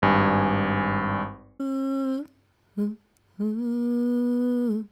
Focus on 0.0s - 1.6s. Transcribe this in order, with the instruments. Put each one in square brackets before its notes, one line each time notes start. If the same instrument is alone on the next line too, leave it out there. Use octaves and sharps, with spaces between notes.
[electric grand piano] G#1 G2 G#5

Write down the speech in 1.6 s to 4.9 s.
Ooh.